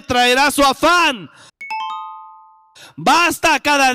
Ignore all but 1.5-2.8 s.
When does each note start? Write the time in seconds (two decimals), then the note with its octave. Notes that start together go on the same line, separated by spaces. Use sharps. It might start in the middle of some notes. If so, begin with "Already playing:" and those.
1.61 C#7
1.70 A5
1.80 C6
1.90 D#6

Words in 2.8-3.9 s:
Basta cada